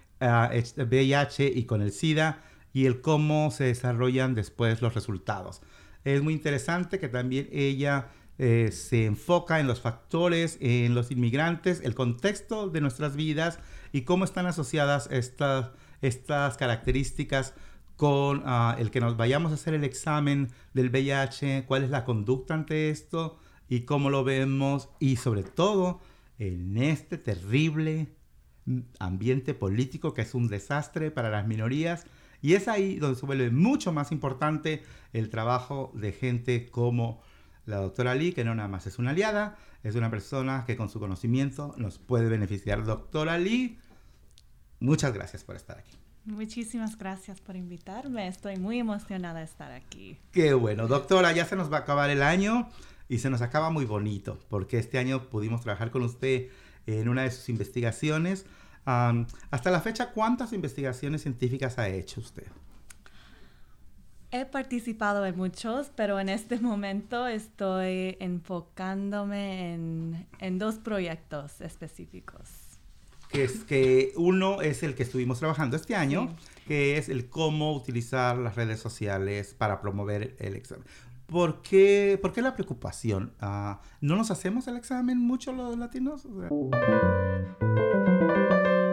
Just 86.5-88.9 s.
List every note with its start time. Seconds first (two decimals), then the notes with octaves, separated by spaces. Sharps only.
86.51 D3
86.62 C3
86.73 B2 D5
86.82 C5
86.88 A2 B4
87.03 F#2
87.61 A2 B4
87.77 A3 C5
87.91 G3 B4
88.06 F#3 C5
88.20 E3 B4
88.29 D5
88.35 G3 C5
88.50 F#3 D5
88.65 C5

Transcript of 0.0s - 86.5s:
VIH y con el SIDA y el cómo se desarrollan después los resultados. Es muy interesante que también ella eh, se enfoca en los factores, en los inmigrantes, el contexto de nuestras vidas y cómo están asociadas estas, estas características con ah, el que nos vayamos a hacer el examen del VIH, cuál es la conducta ante esto y cómo lo vemos y sobre todo en este terrible ambiente político que es un desastre para las minorías y es ahí donde se vuelve mucho más importante el trabajo de gente como la doctora Lee, que no nada más es una aliada, es una persona que con su conocimiento nos puede beneficiar. Doctora Lee, muchas gracias por estar aquí. Muchísimas gracias por invitarme. Estoy muy emocionada de estar aquí. Qué bueno, doctora, ya se nos va a acabar el año y se nos acaba muy bonito, porque este año pudimos trabajar con usted en una de sus investigaciones. hasta la fecha, ¿cuántas investigaciones científicas ha hecho usted? He participado en muchos, pero en este momento estoy enfocándome en, dos proyectos específicos. Que es que uno es el que estuvimos trabajando este año, que es el cómo utilizar las redes sociales para promover el examen. ¿Por qué, ¿Por qué la preocupación? Ah, ¿No nos hacemos el examen mucho los latinos?